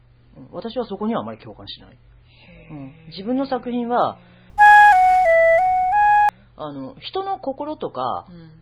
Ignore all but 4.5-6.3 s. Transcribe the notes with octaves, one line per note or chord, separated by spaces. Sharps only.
G#5
F#5
E5
F#5
G#5